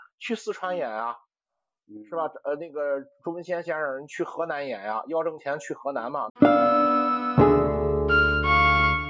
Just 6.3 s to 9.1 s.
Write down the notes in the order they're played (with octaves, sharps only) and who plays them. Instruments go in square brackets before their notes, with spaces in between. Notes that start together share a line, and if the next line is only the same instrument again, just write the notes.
[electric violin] B3 E6 [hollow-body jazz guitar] D4 F5
[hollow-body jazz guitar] D2 D3 G#4
[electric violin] F6
F5 C#6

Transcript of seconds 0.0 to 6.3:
去四川演啊，嗯是吧？呃，那个朱文先先生去河南演呀，要挣钱去河南嘛。